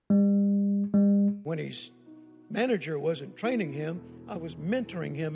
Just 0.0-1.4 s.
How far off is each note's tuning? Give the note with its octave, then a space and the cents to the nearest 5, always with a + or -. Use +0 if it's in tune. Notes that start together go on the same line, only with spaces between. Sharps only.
G3 +40
G3 +45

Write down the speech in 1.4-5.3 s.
when his manager wasn't training him, I was mentoring him